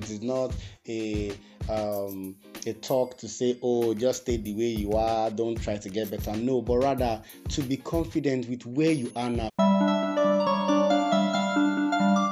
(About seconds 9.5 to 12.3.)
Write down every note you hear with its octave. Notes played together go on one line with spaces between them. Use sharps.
G3 E5 E6
D4
E5 E6
D4
D5 D6
G3
A#5
G3 C#5 C#6
D4 D5 D6
D4 F5 F6
G3 E5 E6
G3 F5 F6
D4
D4
F5 F6
G3
D6